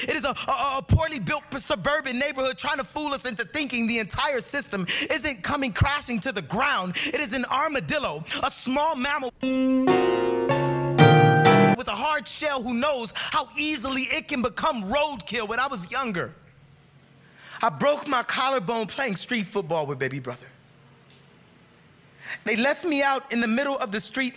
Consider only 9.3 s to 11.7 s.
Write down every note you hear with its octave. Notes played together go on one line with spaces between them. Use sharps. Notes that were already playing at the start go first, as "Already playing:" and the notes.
C4
C4 D#4 F4 F#4 A#4
C#3 F4 C#5 A5
A#2 D3 D#3 F3 A#3 D#4 G4 G5
B2 D3 G3 G#3 E4 G4 A4 A#4